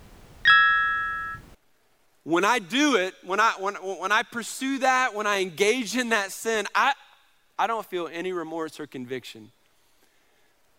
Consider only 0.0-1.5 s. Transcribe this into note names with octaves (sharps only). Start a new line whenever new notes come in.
E6 G#6 A#6